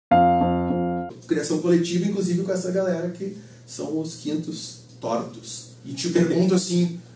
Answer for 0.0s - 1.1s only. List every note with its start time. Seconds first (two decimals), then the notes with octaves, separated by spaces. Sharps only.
0.11 F2 F5
0.41 F2
0.70 F2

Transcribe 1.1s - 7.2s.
criação coletiva, inclusive com essa galera que são os quintos tortos. E te pergunto assim,